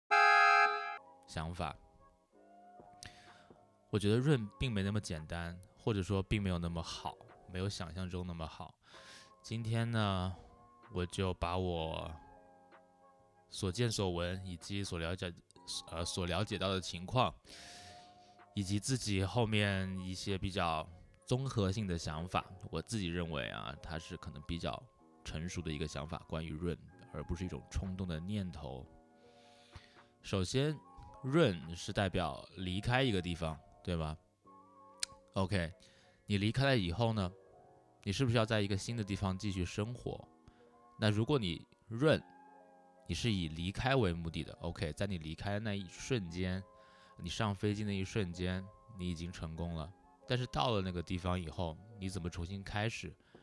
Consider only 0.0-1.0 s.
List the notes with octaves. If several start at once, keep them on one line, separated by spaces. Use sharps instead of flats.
G#4 F5 G5 G#5 E6